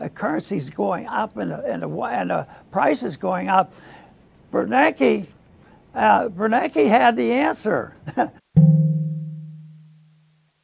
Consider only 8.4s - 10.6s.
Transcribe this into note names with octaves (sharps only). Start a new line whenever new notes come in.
D#3 F3